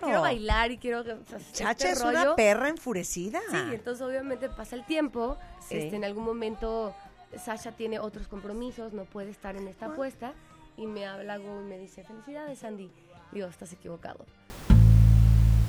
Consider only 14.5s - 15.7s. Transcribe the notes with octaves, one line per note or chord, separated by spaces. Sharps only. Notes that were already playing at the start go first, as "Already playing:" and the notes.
A1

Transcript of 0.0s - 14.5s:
quiero bailar y quiero... o sea, Chacha este es una rollo. perra enfurecida. Sí, entonces obviamente pasa el tiempo, Sí. este, en algún momento Sasha tiene otros compromisos, no puede estar en esta apuesta y me habla Go y me dice, felicidades Andy. Digo, estás equivocado,